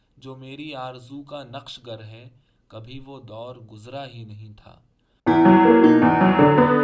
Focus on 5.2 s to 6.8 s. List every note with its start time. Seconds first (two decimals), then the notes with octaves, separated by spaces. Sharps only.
5.26 E2 E4
5.45 F#3
5.65 A#3
5.83 B2 D#4
6.02 E2
6.21 F#3
6.39 D3
6.58 B3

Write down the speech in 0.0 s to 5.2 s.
جو میری آرزو کا نقش گر ہے، کبھی وہ دور گزرا ہی نہیں تھا۔